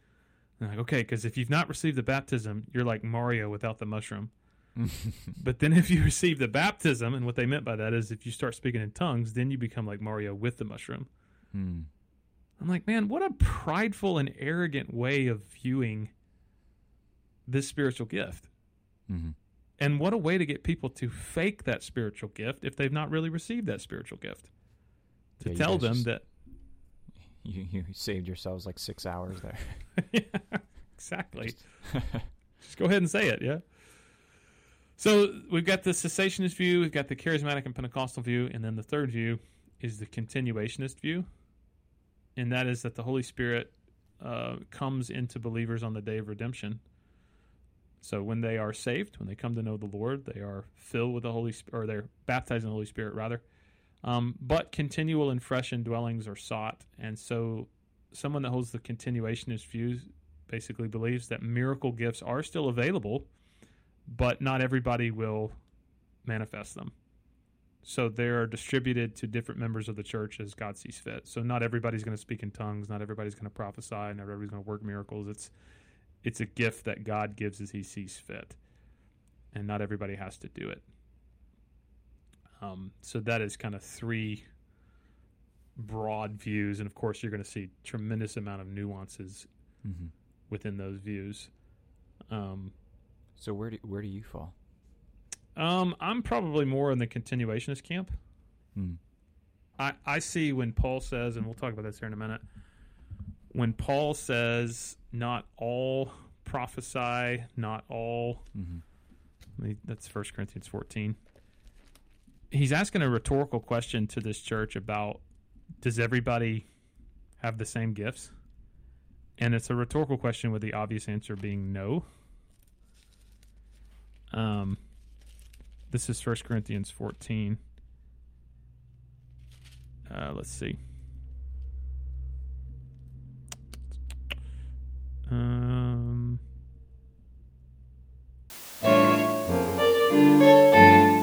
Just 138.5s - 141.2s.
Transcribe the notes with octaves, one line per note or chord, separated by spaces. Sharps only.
A2 E3 G3 D4 F4 C#5 E5
F2 C#3 F3 A#3
A#4 D5
D3 G3 D4 F4
A4 C#5
G2 F3 A3 D4 F4 A4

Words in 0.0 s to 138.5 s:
And like, okay, because if you've not received the baptism, you're like Mario without the mushroom. But then if you receive the baptism, and what they meant by that is if you start speaking in tongues, then you become like Mario with the mushroom. Mm. I'm like, man, what a prideful and arrogant way of viewing this spiritual gift. Mhm. And what a way to get people to fake that spiritual gift if they've not really received that spiritual gift. To Yeah, tell them just- that You you saved yourselves like six hours there. yeah, exactly. Just go ahead and say it, yeah. So we've got the cessationist view, we've got the charismatic and Pentecostal view, and then the third view is the continuationist view, and that is that the Holy Spirit uh, comes into believers on the day of redemption. So when they are saved, when they come to know the Lord, they are filled with the Holy Spirit, or they're baptized in the Holy Spirit, rather. Um, but continual and fresh indwellings are sought, and so someone that holds the continuationist view basically believes that miracle gifts are still available, but not everybody will manifest them. So they're distributed to different members of the church as God sees fit. So not everybody's going to speak in tongues, not everybody's going to prophesy, not everybody's going to work miracles. It's it's a gift that God gives as He sees fit, and not everybody has to do it. Um, so that is kind of three broad views, and of course, you're going to see tremendous amount of nuances Mm-hmm. within those views. Um, So where do where do you fall? um, I'm probably more in the continuationist camp. Hmm. I, I see when Paul says, and we'll talk about this here in a minute, when Paul says, not all prophesy, not all, Mm-hmm. That's 1 Corinthians 14. He's asking a rhetorical question to this church about does everybody have the same gifts? And it's a rhetorical question with the obvious answer being no. Um, this is 1 Corinthians 14. Uh, let's see. Um,